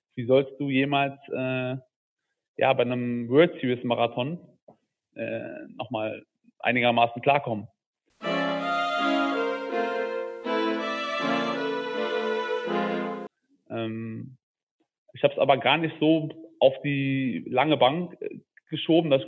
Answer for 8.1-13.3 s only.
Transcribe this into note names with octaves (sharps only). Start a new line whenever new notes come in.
F3 G#3 C#4 D5 E5
D#5 F5
G#3 C#4 E4
A#4 C5
A3 C4 F4 A#4 C5
A3 C4 E4 A4 B4
D5 E5
D3 F3 A#3 C#4 F4
A4 B4
A3 D4 F4
F3 G#3 C4 F4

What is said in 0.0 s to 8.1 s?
Wie sollst du jemals äh, ja bei einem World Series Marathon äh, nochmal einigermaßen klarkommen?